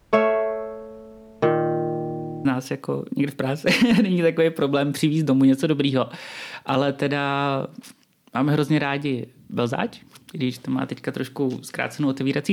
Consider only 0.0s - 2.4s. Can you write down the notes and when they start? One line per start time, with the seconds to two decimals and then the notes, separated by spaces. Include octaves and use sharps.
0.13 A3 C#5 E5 F5
1.42 A#2 D#3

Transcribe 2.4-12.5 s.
nás jako někde v práci není takový problém přivízt domů něco dobrýho. Ale teda máme hrozně rádi belzáč, když to má teďka trošku zkrácenou otevírací